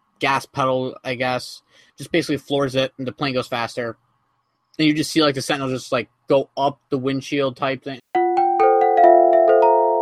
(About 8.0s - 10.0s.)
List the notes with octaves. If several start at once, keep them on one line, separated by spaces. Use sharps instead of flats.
F4 F#5
G5
A4 C5 G5
F#5
F5
F4 E5
E5
A4 C5
A#5